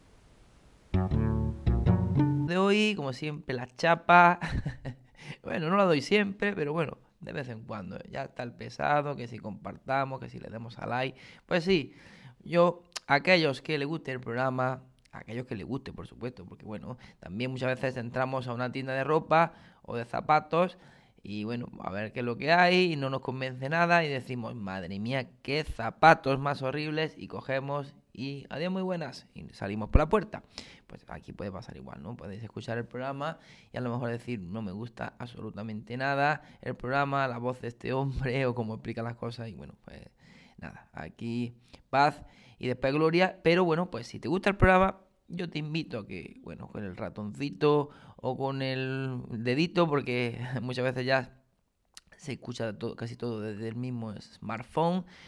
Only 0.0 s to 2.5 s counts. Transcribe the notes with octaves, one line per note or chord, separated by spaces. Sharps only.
F#2
D2 A2
B1 A#2
F#2 A#2 F3 F#3
C#3 C4 D4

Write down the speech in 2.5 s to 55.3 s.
de hoy, como siempre, la chapa. bueno, no la doy siempre, pero bueno, de vez en cuando. Ya está el pesado, que si compartamos, que si le demos a like. Pues sí, yo, aquellos que les guste el programa, aquellos que les guste, por supuesto, porque bueno, también muchas veces entramos a una tienda de ropa o de zapatos y bueno, a ver qué es lo que hay y no nos convence nada y decimos, madre mía, qué zapatos más horribles y cogemos y adiós muy buenas y salimos por la puerta. Pues aquí puede pasar igual, ¿no? Podéis escuchar el programa y a lo mejor decir, no me gusta absolutamente nada el programa, la voz de este hombre o cómo explica las cosas y bueno, pues nada, aquí paz y después gloria, pero bueno, pues si te gusta el programa, yo te invito a que, bueno, con el ratoncito o con el dedito, porque muchas veces ya se escucha todo, casi todo desde el mismo smartphone,